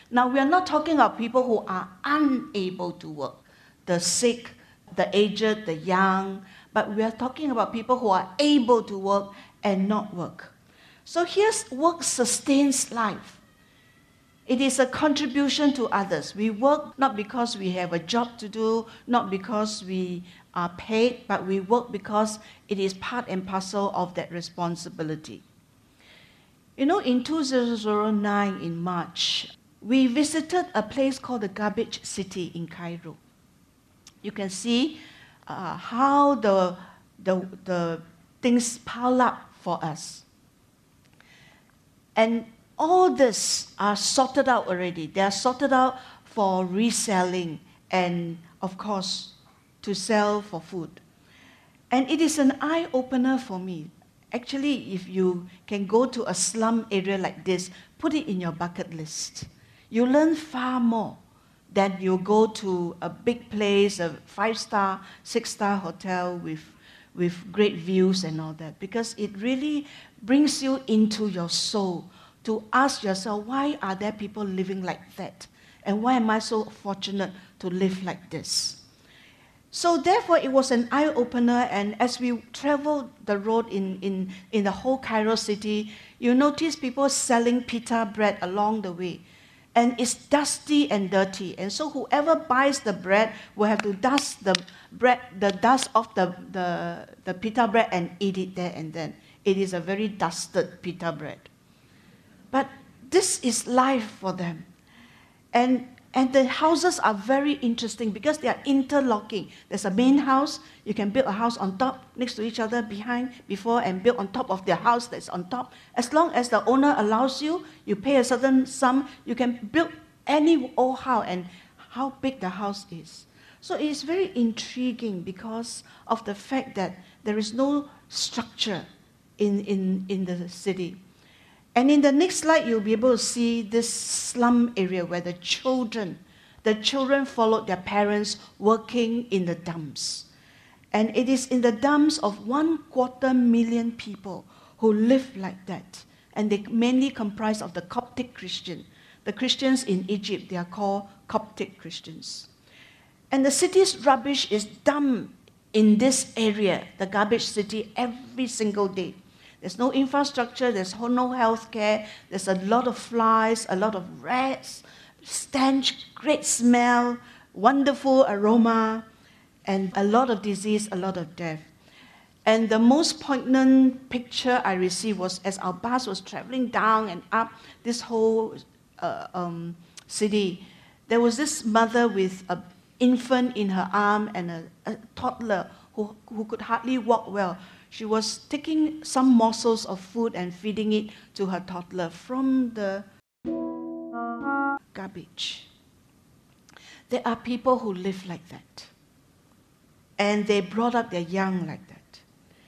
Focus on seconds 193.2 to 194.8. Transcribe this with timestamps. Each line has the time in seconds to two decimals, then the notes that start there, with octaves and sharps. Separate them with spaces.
193.45 B3 E4 C#5
194.12 A#3
194.41 C#4 D4 E4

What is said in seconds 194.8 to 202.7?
garbage. There are people who live like that. And they brought up their young like that.